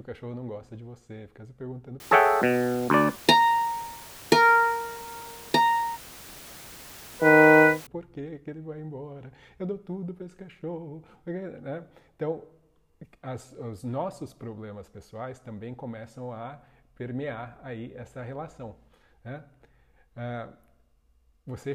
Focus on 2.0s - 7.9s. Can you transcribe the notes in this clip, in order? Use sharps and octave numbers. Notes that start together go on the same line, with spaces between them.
G#4 A4 C#5 E5 F#5 G5
B2
D2 D5
A#5
A#4
A#5
D#3 B4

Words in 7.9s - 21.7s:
por que, que ele vai embora, eu dou tudo para esse cachorro. Né? Então, as, os nossos problemas pessoais também começam a permear aí essa relação. Né? Uh, você